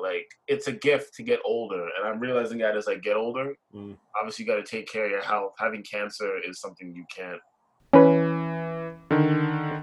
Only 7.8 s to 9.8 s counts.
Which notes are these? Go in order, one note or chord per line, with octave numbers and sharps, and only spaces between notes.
E3 C#4 B4
D3 D#3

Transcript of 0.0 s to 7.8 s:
Like it's a gift to get older, and I'm realizing that as I get older. Mm. Obviously, you got to take care of your health. Having cancer is something you can't